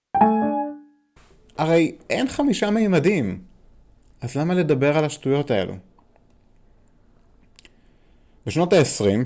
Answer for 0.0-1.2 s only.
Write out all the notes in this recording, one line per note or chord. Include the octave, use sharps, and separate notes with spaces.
G5
A3 G#5
D4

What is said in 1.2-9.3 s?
הרי אין חמישה מימדים, אז למה לדבר על השטויות האלו? בשנות ה-20